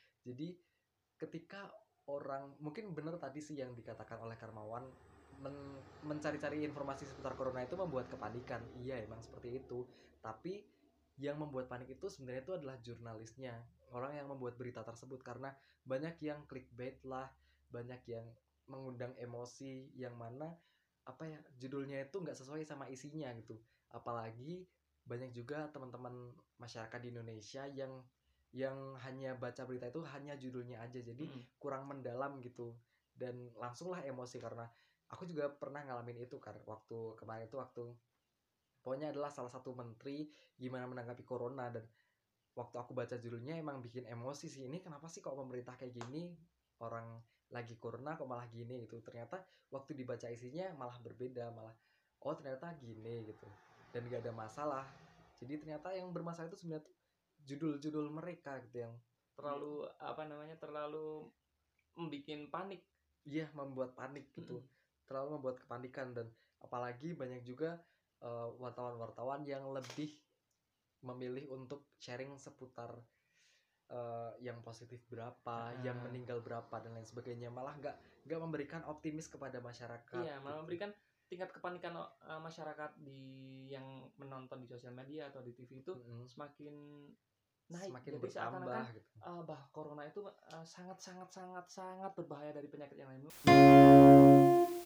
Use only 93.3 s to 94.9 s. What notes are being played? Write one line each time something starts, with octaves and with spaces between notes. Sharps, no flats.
C#3 F4